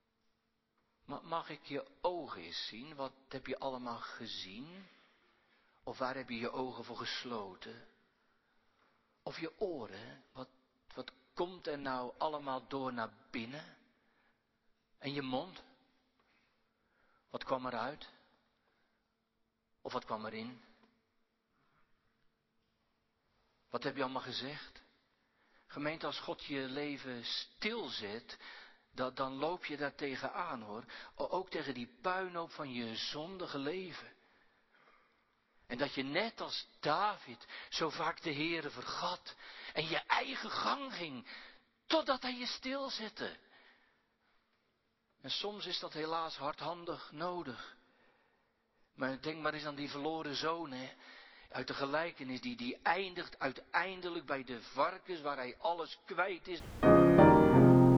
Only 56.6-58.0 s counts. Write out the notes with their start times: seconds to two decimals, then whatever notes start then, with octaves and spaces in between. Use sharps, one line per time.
56.83 E2 C#3 F3 G#3 D#5
57.18 F#2 D#3 G3 A#3 D5
57.53 C3 F3 G#3